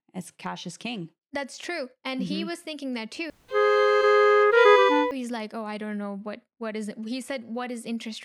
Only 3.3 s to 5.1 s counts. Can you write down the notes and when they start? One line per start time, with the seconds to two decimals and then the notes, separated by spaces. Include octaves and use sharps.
3.52 G#4 C5
4.02 G#4
4.52 A#4 B4
4.65 G#4
4.77 G4
4.90 D4